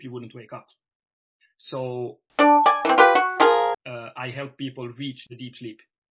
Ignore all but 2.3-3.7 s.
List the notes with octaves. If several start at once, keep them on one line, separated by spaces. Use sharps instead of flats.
D4 D5
D5 G#5
E3 C4
F4 G4 B4
F#4
F3 F4 G#4 A#4